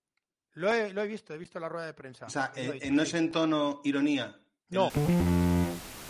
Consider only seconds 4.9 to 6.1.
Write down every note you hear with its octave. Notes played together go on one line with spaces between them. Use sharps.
D3
F3
F2